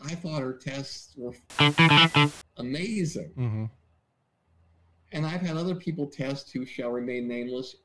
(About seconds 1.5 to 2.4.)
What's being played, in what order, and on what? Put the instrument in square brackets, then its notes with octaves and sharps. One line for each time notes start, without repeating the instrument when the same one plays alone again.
[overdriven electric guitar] D3
E3
D3
E3
D3